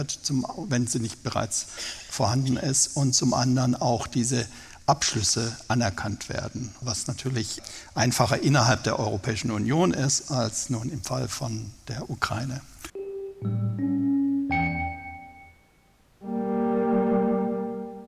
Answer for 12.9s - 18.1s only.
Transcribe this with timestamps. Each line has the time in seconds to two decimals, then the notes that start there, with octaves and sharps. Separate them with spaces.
12.95 G4
13.42 A2 G3
13.79 C#4
14.50 E2 G5 C#7
16.25 G3 A#3